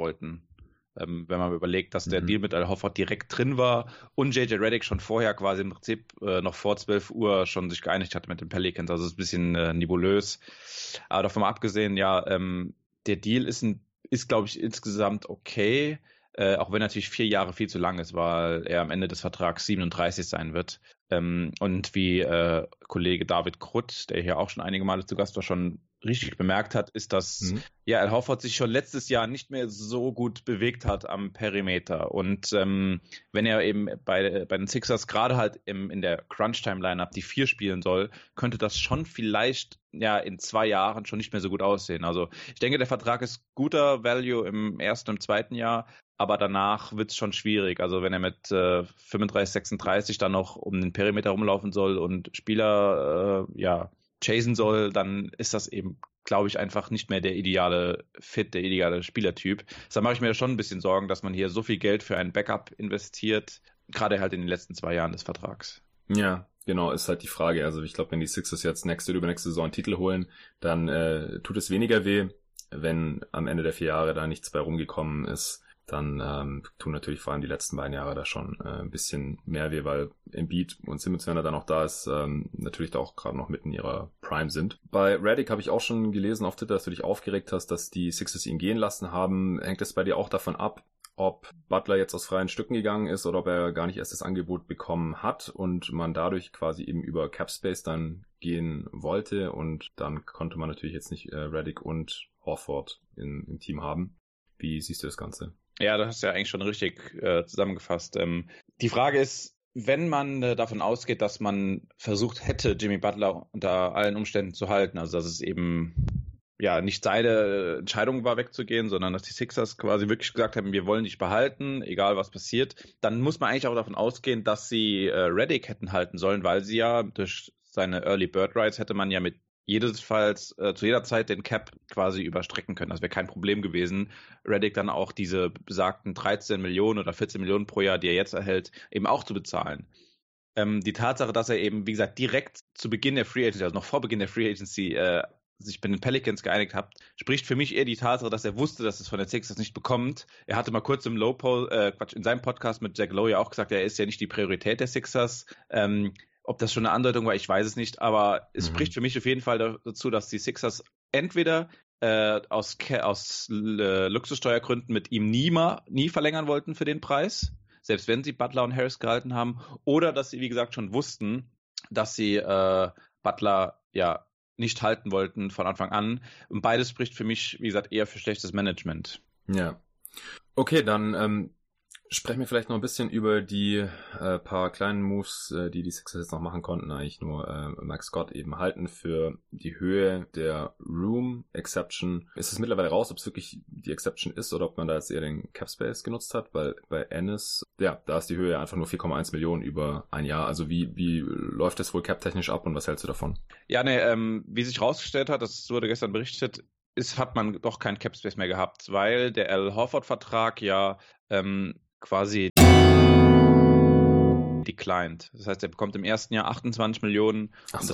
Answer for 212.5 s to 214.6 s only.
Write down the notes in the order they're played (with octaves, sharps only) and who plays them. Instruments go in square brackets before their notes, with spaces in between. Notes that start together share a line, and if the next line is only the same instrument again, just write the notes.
[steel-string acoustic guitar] F2 B2 D#3 A3 B3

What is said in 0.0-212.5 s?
wollten. Ähm, wenn man überlegt, dass der Mhm. Deal mit Al Hofford direkt drin war und JJ Reddick schon vorher quasi im Prinzip äh, noch vor 12 Uhr schon sich geeinigt hatte mit den Pelicans. Also es ist ein bisschen äh, nebulös. Aber davon mal abgesehen, ja, ähm, der Deal ist ein, ist glaube ich insgesamt okay. Äh, auch wenn natürlich vier Jahre viel zu lang ist, weil er am Ende des Vertrags 37 sein wird. Ähm, und wie äh, Kollege David Krutt, der hier auch schon einige Male zu Gast war, schon richtig bemerkt hat, ist, dass Mhm. ja, Al Horford sich schon letztes Jahr nicht mehr so gut bewegt hat am Perimeter. Und ähm, wenn er eben bei, bei den Sixers gerade halt im, in der Crunch-Time-Lineup die vier spielen soll, könnte das schon vielleicht ja in zwei Jahren schon nicht mehr so gut aussehen. Also ich denke, der Vertrag ist guter Value im ersten und zweiten Jahr, aber danach wird es schon schwierig. Also wenn er mit äh, 35, 36 dann noch um den Perimeter rumlaufen soll und Spieler äh, ja chasen soll, dann ist das eben, glaube ich, einfach nicht mehr der ideale Fit, der ideale Spielertyp. Da mache ich mir schon ein bisschen Sorgen, dass man hier so viel Geld für ein Backup investiert, gerade halt in den letzten zwei Jahren des Vertrags. Ja, genau, ist halt die Frage. Also ich glaube, wenn die Sixers jetzt nächste oder übernächste Saison einen Titel holen, dann äh, tut es weniger weh. Wenn am Ende der vier Jahre da nichts bei rumgekommen ist, dann ähm, tun natürlich vor allem die letzten beiden Jahre da schon äh, ein bisschen mehr weh, weil Embiid und Simmons, wenn er dann auch da ist, ähm, natürlich da auch gerade noch mitten in ihrer Prime sind. Bei Reddick habe ich auch schon gelesen auf Twitter, dass du dich aufgeregt hast, dass die Sixers ihn gehen lassen haben. Hängt es bei dir auch davon ab, ob Butler jetzt aus freien Stücken gegangen ist oder ob er gar nicht erst das Angebot bekommen hat und man dadurch quasi eben über Capspace dann gehen wollte und dann konnte man natürlich jetzt nicht äh, Reddick und Horford in, im Team haben. Wie siehst du das Ganze? Ja, das hast du ja eigentlich schon richtig äh, zusammengefasst. Ähm, die Frage ist, wenn man äh, davon ausgeht, dass man versucht hätte, Jimmy Butler unter allen Umständen zu halten, also dass es eben ja nicht seine Entscheidung war, wegzugehen, sondern dass die Sixers quasi wirklich gesagt haben, wir wollen dich behalten, egal was passiert, dann muss man eigentlich auch davon ausgehen, dass sie äh, Reddick hätten halten sollen, weil sie ja durch seine Early Bird Rights hätte man ja mit jedesfalls äh, zu jeder Zeit den Cap quasi überstrecken können. Das wäre kein Problem gewesen, Reddick dann auch diese besagten 13 Millionen oder 14 Millionen pro Jahr, die er jetzt erhält, eben auch zu bezahlen. Ähm, die Tatsache, dass er eben, wie gesagt, direkt zu Beginn der Free Agency, also noch vor Beginn der Free Agency, äh, sich bei den Pelicans geeinigt hat, spricht für mich eher die Tatsache, dass er wusste, dass es von den Sixers nicht bekommt. Er hatte mal kurz im Low Poll, äh, Quatsch, in seinem Podcast mit Jack Lowe ja auch gesagt, er ist ja nicht die Priorität der Sixers. Ähm, ob das schon eine Andeutung war, ich weiß es nicht, aber es Mhm. spricht für mich auf jeden Fall dazu, dass die Sixers entweder äh, aus, aus äh, Luxussteuergründen mit ihm nie, mal, nie verlängern wollten für den Preis, selbst wenn sie Butler und Harris gehalten haben, oder dass sie, wie gesagt, schon wussten, dass sie äh, Butler ja nicht halten wollten von Anfang an. Und beides spricht für mich, wie gesagt, eher für schlechtes Management. Ja. Okay, dann ähm, sprechen wir vielleicht noch ein bisschen über die äh, paar kleinen Moves, äh, die die Sixers jetzt noch machen konnten. Eigentlich nur äh, Max Scott eben halten für die Höhe der Room Exception. Ist es mittlerweile raus, ob es wirklich die Exception ist oder ob man da jetzt eher den Cap Space genutzt hat? Weil bei Ennis, ja, da ist die Höhe einfach nur 4,1 Millionen über ein Jahr. Also wie, wie läuft das wohl cap-technisch ab und was hältst du davon? Ja, ne, ähm, wie sich rausgestellt hat, das wurde gestern berichtet, ist, hat man doch kein Capspace mehr gehabt, weil der Al Horford-Vertrag ja ähm, quasi